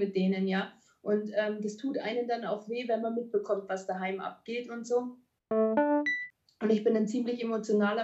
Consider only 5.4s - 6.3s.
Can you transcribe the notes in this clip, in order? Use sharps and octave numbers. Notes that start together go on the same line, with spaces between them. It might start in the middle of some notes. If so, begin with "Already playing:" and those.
A3
D4
B6